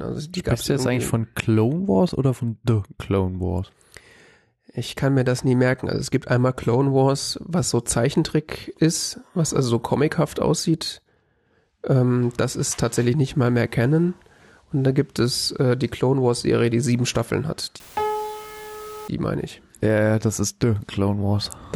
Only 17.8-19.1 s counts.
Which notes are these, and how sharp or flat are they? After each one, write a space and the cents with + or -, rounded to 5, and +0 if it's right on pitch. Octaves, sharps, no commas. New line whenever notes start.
G#4 +40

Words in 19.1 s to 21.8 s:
Die meine ich. Ja, das ist The Clone Wars.